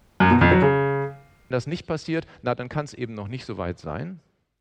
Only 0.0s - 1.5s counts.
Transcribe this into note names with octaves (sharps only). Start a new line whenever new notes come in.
F#2
B2
F2
F#3
C#3